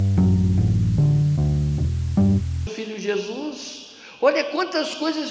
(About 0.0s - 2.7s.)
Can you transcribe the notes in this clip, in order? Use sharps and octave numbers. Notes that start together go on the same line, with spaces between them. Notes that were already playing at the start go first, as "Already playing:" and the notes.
Already playing: G2
A1 F#2 F#3
A1
D3
D2
E1
E1 G2 G3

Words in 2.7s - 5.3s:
Filho Jesus. Olha quantas coisas